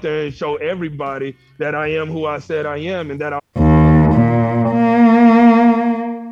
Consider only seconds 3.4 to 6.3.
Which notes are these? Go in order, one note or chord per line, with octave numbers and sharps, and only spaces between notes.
D#2
A#2
A#3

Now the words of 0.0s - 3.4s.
there and show everybody that I am who I said I am, and that I